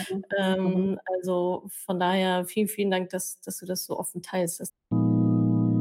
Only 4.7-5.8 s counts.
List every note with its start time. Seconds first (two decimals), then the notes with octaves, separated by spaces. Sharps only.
4.91 A#2 F3 G#3 B3 D#4